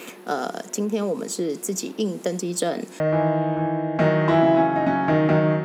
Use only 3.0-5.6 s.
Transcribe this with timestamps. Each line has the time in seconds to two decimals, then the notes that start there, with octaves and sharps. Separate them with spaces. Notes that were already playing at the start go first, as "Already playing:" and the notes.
Already playing: D#3 D#4
3.12 E3
3.56 E3
3.99 D#3 F#3 D#4
4.28 E3 E4
4.42 C#3
4.57 C#4
4.76 D#4
4.86 F#3 C#4
5.08 D#3 D#4
5.29 D#3 F#3 D#4